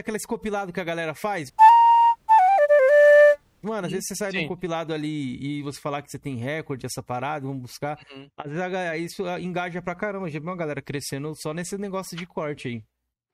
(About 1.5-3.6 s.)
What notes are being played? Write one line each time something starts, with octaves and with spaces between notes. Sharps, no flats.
A5
A#5
A5
F#5
G5
D5
D5
C5
D5